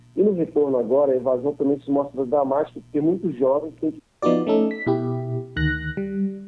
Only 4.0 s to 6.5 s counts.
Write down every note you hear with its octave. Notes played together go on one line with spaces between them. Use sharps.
F3 B3 D#4 F4 F#4 D5
A3 C#4 D#4 A4
B6
B2 E4 G4
D2 D#3 F#6 A#6
G3